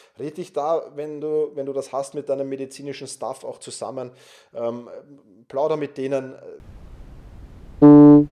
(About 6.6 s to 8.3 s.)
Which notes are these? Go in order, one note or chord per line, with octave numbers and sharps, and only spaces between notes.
D3